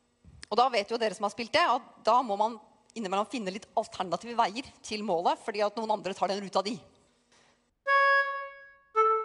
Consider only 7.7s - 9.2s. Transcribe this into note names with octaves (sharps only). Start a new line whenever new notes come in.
C#5
A4